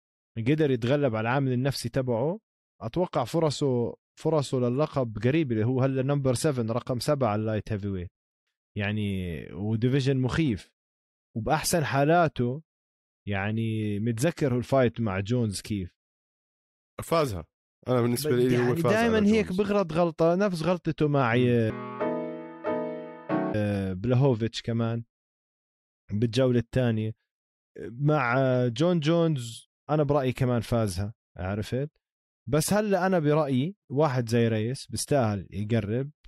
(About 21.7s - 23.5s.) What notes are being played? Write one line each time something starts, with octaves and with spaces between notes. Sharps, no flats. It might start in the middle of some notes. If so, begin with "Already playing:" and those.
Already playing: B2 G#3
E3 B3 D#4 A4 D#5
E3 B3 D#4 A4 D#5
D#3 F#3 A3 C#4 F#4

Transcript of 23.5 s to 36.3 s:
بلاهوفيتش كمان بالجولة الثانية. مع جون جونز أنا برأيي كمان فازها عرفت؟ بس هلا أنا برأيي واحد زي ريس بيستاهل يقرب